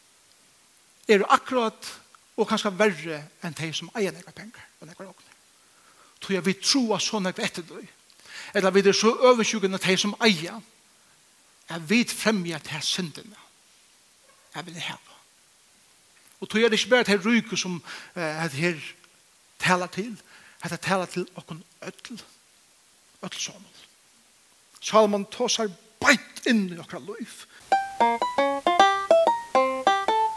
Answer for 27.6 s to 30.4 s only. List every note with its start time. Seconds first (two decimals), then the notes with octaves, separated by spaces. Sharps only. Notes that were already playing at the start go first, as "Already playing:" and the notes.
27.72 G5
28.00 A#3
28.22 B5
28.38 C#4
28.67 F4
28.79 G4
29.11 E5
29.27 A#5
29.55 C4
29.87 G4
30.08 A4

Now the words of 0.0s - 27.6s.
er akkurat og kanskje verre enn de som eier nekve penger og nekve okken tror jeg vi tror så nek etter døy. Eller vi er så oversjukken at de som eier, jeg vet fremja til syndene. Jeg vil heve. Og tror jeg det ikke bare til ryke som eh, her taler til, at det taler til okken ødel. Ødel sammen. Salman seg beit inn i okkar liv.